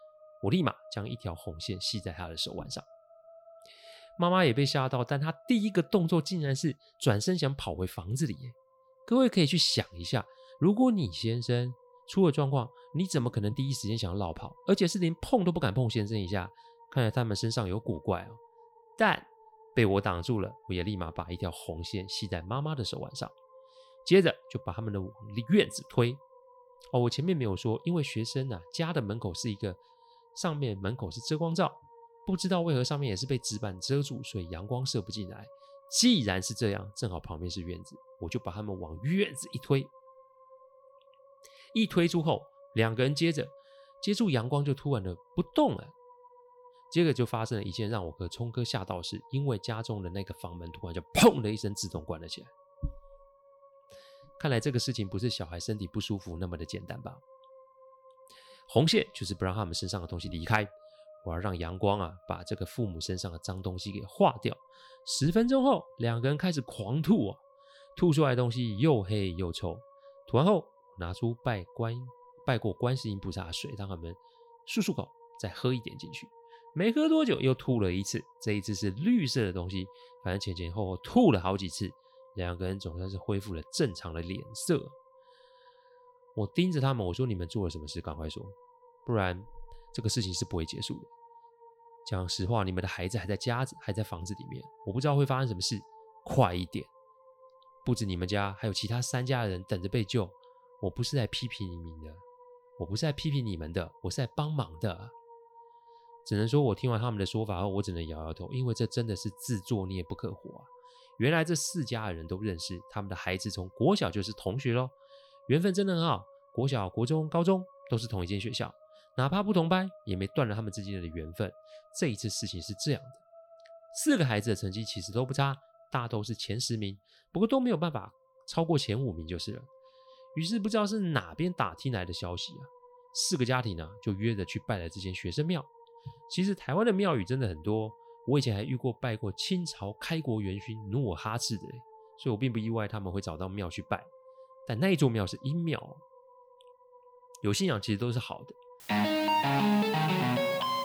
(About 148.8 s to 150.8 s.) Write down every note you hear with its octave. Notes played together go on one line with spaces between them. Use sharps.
G#2
D#4
A#5
C#3
G#3
A4
D#3
F#3
B2
C#5
C6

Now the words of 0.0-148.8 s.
我立马将一条红线系在他的手腕上。妈妈也被吓到，但她第一个动作竟然是转身想跑回房子里。各位可以去想一下，如果你先生。出了状况，你怎么可能第一时间想要落跑？而且是连碰都不敢碰先生一下。看来他们身上有古怪哦。但被我挡住了，我也立马把一条红线系在妈妈的手腕上，接着就把他们的往院子推。哦，我前面没有说，因为学生啊家的门口是一个上面门口是遮光罩，不知道为何上面也是被纸板遮住，所以阳光射不进来。既然是这样，正好旁边是院子，我就把他们往院子一推。一推出后，两个人接着接触阳光就突然的不动了。接着就发生了一件让我和聪哥吓到事，因为家中的那个房门突然就砰的一声自动关了起来。看来这个事情不是小孩身体不舒服那么的简单吧？红线就是不让他们身上的东西离开，我要让阳光啊把这个父母身上的脏东西给化掉。十分钟后，两个人开始狂吐啊，吐出来的东西又黑又臭。吐完后。拿出拜观拜过观世音菩萨的水，让他们漱漱口，再喝一点进去。没喝多久，又吐了一次，这一次是绿色的东西。反正前前后后吐了好几次，两个人总算是恢复了正常的脸色。我盯着他们，我说：“你们做了什么事？赶快说，不然这个事情是不会结束的。讲实话，你们的孩子还在家子，还在房子里面，我不知道会发生什么事。快一点！不止你们家，还有其他三家的人等着被救。”我不是在批评你们的，我不是在批评你们的，我是在帮忙的。只能说我听完他们的说法后，我只能摇摇头，因为这真的是自作孽不可活啊！原来这四家的人都认识，他们的孩子从国小就是同学喽，缘分真的很好。国小、国中、高中都是同一间学校，哪怕不同班，也没断了他们之间的缘分。这一次事情是这样的，四个孩子的成绩其实都不差，大都是前十名，不过都没有办法超过前五名就是了。于是不知道是哪边打听来的消息啊，四个家庭呢就约着去拜了这间学生庙。其实台湾的庙宇真的很多，我以前还遇过拜过清朝开国元勋努尔哈赤的，所以我并不意外他们会找到庙去拜。但那一座庙是阴庙，有信仰其实都是好的，